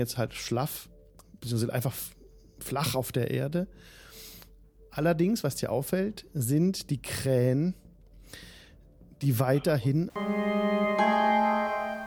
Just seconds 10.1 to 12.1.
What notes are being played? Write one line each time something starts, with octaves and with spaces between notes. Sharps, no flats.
G3 G#3 D#5 C6
A3 G#4 G5